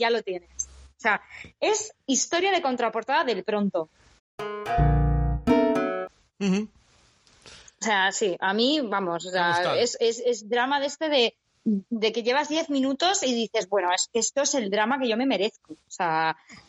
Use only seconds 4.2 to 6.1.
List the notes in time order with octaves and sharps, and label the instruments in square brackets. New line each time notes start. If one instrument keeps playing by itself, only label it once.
[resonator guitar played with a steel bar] G#3
A#2 A#3 B3
[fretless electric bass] A#1 D3
[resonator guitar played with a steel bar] A3 A#4 [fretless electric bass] B3 C4 D4
[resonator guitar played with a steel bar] F#3